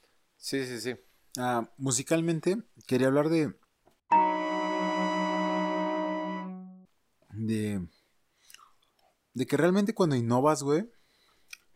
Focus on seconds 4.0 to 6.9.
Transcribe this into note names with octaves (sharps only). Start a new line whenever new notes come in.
F#3 D4 D#4 A#5 B5